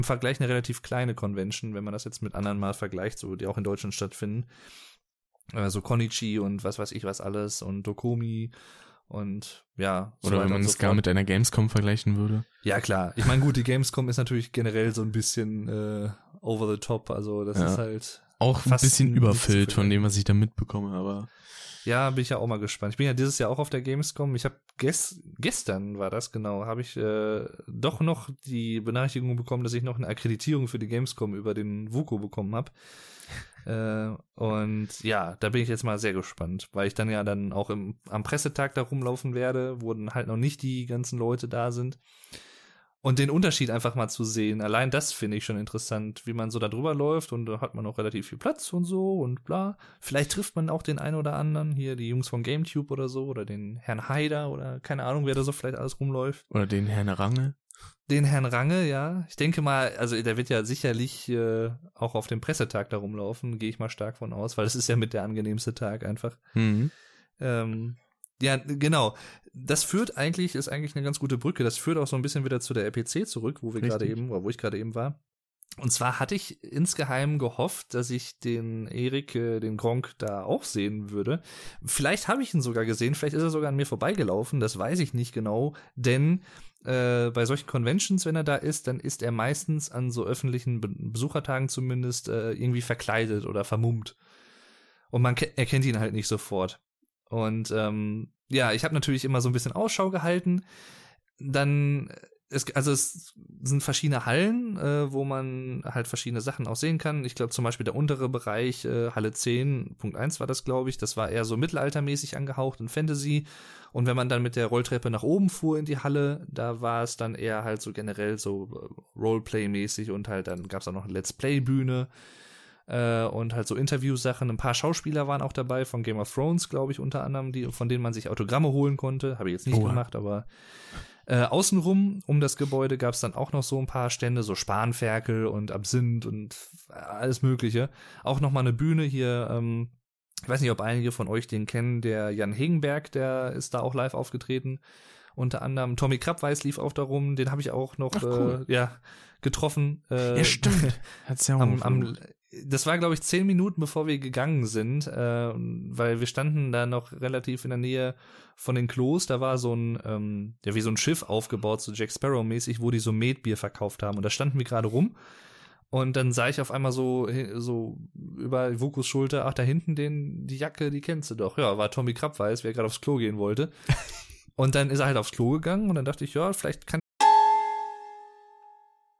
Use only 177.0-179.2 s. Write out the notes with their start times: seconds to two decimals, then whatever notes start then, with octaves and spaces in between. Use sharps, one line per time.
177.20 G#4 A5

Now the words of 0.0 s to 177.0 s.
Vergleich eine relativ kleine Convention, wenn man das jetzt mit anderen mal vergleicht, so die auch in Deutschland stattfinden. Also Konichi und was weiß ich was alles und Dokomi und ja. so Oder weiter wenn man es so gar mit einer Gamescom vergleichen würde. Ja, klar. Ich meine, gut, die Gamescom ist natürlich generell so ein bisschen äh, over the top. Also das Ja. ist halt. Auch ein bisschen überfüllt von dem, was ich da mitbekomme, aber Ja, bin ich ja auch mal gespannt. Ich bin ja dieses Jahr auch auf der Gamescom. Ich habe ges gestern war das genau, habe ich äh, doch noch die Benachrichtigung bekommen, dass ich noch eine Akkreditierung für die Gamescom über den Vuko bekommen habe. äh, und ja, da bin ich jetzt mal sehr gespannt, weil ich dann ja dann auch im, am Pressetag da rumlaufen werde, wo dann halt noch nicht die ganzen Leute da sind. Und den Unterschied einfach mal zu sehen, allein das finde ich schon interessant, wie man so da drüber läuft und da hat man auch relativ viel Platz und so und bla. Vielleicht trifft man auch den einen oder anderen, hier die Jungs von GameTube oder so oder den Herrn Haider oder keine Ahnung, wer da so vielleicht alles rumläuft. Oder den Herrn Range. Den Herrn Range, ja. Ich denke mal, also der wird ja sicherlich äh, auch auf dem Pressetag da rumlaufen, gehe ich mal stark von aus, weil das ist ja mit der angenehmste Tag einfach. Mhm. Ähm, ja, genau. Das führt eigentlich, ist eigentlich eine ganz gute Brücke. Das führt auch so ein bisschen wieder zu der RPC zurück, wo wir gerade eben, wo ich gerade eben war. Und zwar hatte ich insgeheim gehofft, dass ich den Erik, äh, den Gronk da auch sehen würde. Vielleicht habe ich ihn sogar gesehen, vielleicht ist er sogar an mir vorbeigelaufen, das weiß ich nicht genau, denn äh, bei solchen Conventions, wenn er da ist, dann ist er meistens an so öffentlichen Be Besuchertagen zumindest äh, irgendwie verkleidet oder vermummt. Und man ke- erkennt ihn halt nicht sofort. Und ähm, ja, ich habe natürlich immer so ein bisschen Ausschau gehalten. Dann es, also es sind verschiedene Hallen, äh, wo man halt verschiedene Sachen auch sehen kann. Ich glaube zum Beispiel der untere Bereich, äh, Halle 10.1 war das, glaube ich. Das war eher so mittelaltermäßig angehaucht und Fantasy. Und wenn man dann mit der Rolltreppe nach oben fuhr in die Halle, da war es dann eher halt so generell so äh, Roleplay-mäßig und halt dann gab es auch noch eine Let's Play-Bühne äh, und halt so Interviewsachen. Ein paar Schauspieler waren auch dabei von Game of Thrones, glaube ich, unter anderem, die, von denen man sich Autogramme holen konnte. Habe ich jetzt nicht Oha. gemacht, aber äh, außenrum um das Gebäude gab es dann auch noch so ein paar Stände, so Spanferkel und Absinth und alles Mögliche. Auch noch mal eine Bühne hier. Ähm, ich weiß nicht, ob einige von euch den kennen. Der Jan Hegenberg, der ist da auch live aufgetreten. Unter anderem Tommy Krabweis lief auch darum. Den habe ich auch noch Ach, cool. äh, ja getroffen. Äh, Ja, stimmt. Hat's ja auch am, am, das war, glaube ich, zehn Minuten, bevor wir gegangen sind, äh, weil wir standen da noch relativ in der Nähe von den Klos. Da war so ein, ähm, ja, wie so ein Schiff aufgebaut, so Jack Sparrow-mäßig, wo die so Metbier verkauft haben. Und da standen wir gerade rum. Und dann sah ich auf einmal so, so über Vukus Schulter, ach, da hinten den, die Jacke, die kennst du doch. Ja, war Tommy Krabweis, wer gerade aufs Klo gehen wollte. Und dann ist er halt aufs Klo gegangen und dann dachte ich, ja, vielleicht kann